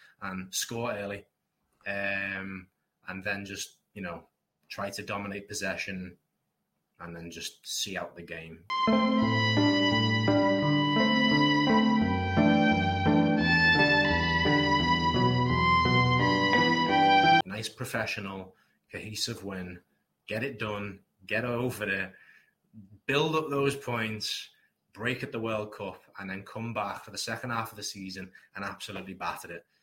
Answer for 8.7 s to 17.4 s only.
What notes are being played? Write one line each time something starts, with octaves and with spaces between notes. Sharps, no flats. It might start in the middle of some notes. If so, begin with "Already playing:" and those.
Already playing: C6
A3
C4
A2 B5
G3 D4
A2
G3 D4
D3 B5
A3 C4
D3
A3 C4
F#2 G5
E3 A3 D4
F#2
E3 A3 D4
E2 A5
D3 G3
E2 B5
D3 G3
E2
B2 F#3
E2 C6
B2 F#3
G2 B5
E3 B3
G2 G5
E3